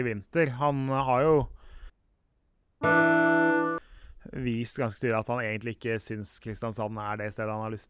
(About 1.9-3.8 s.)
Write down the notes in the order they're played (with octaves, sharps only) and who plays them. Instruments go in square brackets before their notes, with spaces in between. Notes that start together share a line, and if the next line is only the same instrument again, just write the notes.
[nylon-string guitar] E3 [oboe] D4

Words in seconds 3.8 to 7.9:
vist ganske tydelig at han egentlig ikke syns Kristiansand er det stedet han har lyst